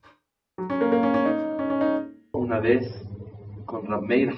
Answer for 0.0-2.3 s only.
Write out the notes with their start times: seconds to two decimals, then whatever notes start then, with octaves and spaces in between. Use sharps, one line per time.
0.58 F#3
0.70 C#4
0.81 A#3
0.92 A#3
1.03 C#4
1.14 C#4
1.25 D#4
1.59 C#4
1.70 C#4
1.81 D#4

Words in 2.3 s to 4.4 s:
una vez con Rameir